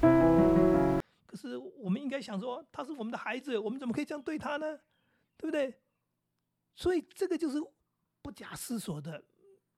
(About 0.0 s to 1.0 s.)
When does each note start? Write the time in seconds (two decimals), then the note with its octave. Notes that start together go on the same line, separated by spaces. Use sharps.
0.03 C3 E4
0.20 E3
0.38 F#3
0.56 F#3
0.73 C#3